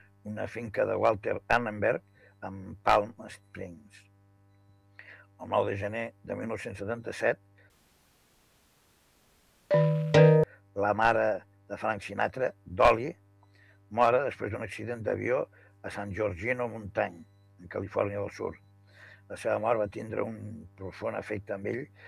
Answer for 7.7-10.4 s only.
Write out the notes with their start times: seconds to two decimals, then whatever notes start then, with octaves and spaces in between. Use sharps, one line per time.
9.71 D#3 D5
10.14 D#3 B4 D5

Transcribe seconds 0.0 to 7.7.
una finca de Walter Annenberg, en Palm Springs. El 9 de gener de 1977,